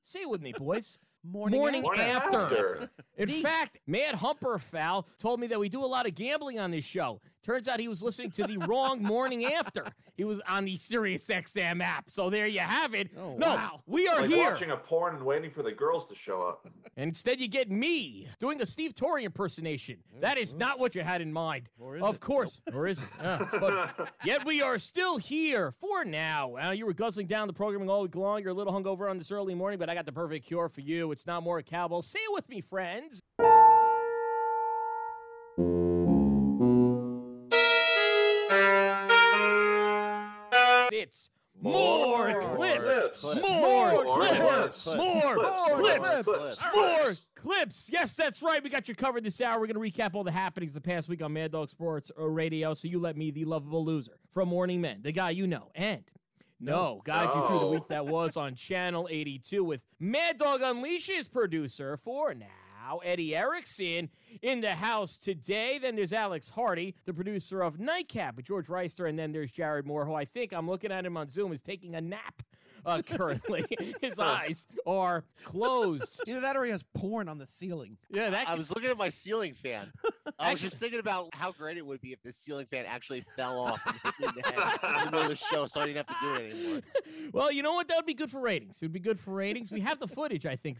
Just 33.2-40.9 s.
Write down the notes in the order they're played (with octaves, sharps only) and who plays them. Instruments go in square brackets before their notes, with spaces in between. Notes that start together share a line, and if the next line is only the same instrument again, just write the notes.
[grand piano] A#4 A5
[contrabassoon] F2
C#2
B2
[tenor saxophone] A#4 [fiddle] E5
[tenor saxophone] G#4
[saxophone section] G3
A#4
G#3
B3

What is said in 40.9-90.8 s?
It's more, More clips. clips. More, More clips. clips. More Clips. clips. More clips. Yes, that's right. We got you covered this hour. We're going to recap all the happenings the past week on Mad Dog Sports Radio. So you let me, the lovable loser from Morning Men, the guy you know, and no, guide you through the week that was on Channel 82 with Mad Dog Unleashed producer for now. Eddie Erickson in the house today. Then there's Alex Hardy, the producer of Nightcap with George Reister. And then there's Jared Moore, who I think I'm looking at him on Zoom is taking a nap uh, currently. His eyes are closed. Either that or he has porn on the ceiling. Yeah, that I was looking at my ceiling fan. I was just thinking about how great it would be if this ceiling fan actually fell off and in the in the middle of the show, so I didn't have to do it anymore. Well, you know what? That would be good for ratings. It would be good for ratings. We have the footage, I think.